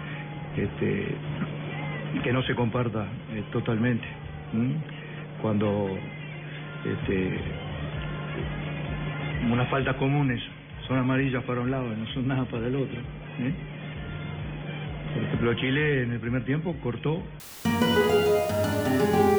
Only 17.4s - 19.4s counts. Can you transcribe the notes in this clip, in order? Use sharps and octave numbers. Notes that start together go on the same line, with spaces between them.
A#3
B4
G#4
F5
D#5
G#2
D4
C3
G#3
G4